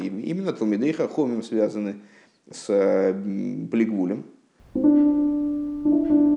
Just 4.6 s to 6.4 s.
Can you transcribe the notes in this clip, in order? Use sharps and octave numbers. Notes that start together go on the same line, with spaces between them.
C4
D4
D4
E4
D4